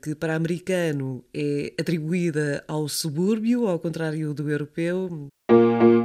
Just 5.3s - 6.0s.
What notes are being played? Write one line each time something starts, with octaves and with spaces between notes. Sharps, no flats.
A#2 A#3
A#2 A#3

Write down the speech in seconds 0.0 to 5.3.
que para americano é atribuída ao subúrbio, ao contrário do europeu,